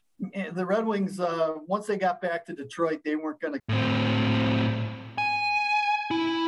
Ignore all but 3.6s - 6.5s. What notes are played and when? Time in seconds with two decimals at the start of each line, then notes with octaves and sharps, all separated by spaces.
3.69 A2 C4
5.18 G#5
6.11 E4